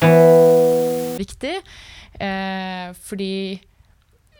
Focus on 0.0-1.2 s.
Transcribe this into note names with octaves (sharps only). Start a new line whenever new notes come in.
E3 B3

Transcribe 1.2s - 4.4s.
viktig. Eh, fordi